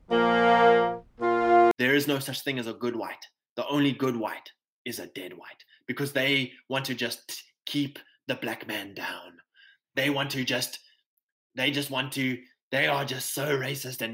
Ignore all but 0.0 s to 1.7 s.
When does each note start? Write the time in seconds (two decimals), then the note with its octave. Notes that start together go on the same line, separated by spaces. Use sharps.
0.10 A#2 F3 A#3
1.19 A#2 A#3 F4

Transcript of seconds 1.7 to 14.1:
There is no such thing as a good white. The only good white is a dead white because they want to just keep the black man down. They want to just they just want to they are just so racist and